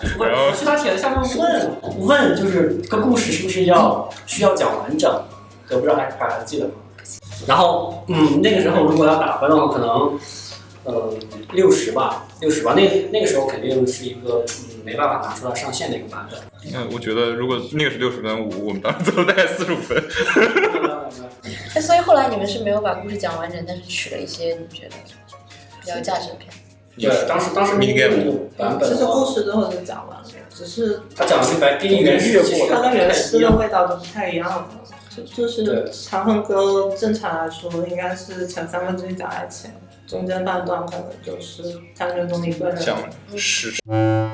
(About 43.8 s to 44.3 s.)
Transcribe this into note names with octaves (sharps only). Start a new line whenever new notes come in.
A2